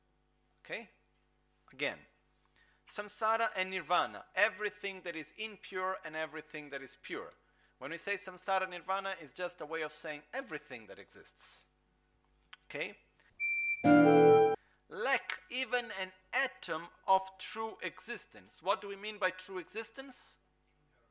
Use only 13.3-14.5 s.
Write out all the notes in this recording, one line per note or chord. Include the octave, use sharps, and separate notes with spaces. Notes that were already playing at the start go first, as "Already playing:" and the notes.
D7
B2 E3 D4 F5
A4 G5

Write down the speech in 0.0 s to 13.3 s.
Okay? Again, samsara and nirvana, everything that is impure and everything that is pure. When we say samsara nirvana, it's just a way of saying everything that exists. Okay?